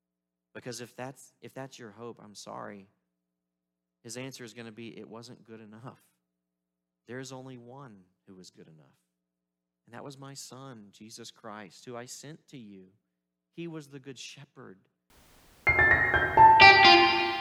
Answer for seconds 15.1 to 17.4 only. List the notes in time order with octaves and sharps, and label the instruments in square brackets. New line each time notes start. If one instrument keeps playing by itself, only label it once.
[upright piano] C7
A6
A#6
G6
A5
[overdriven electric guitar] G4 [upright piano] G5
[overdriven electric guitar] F4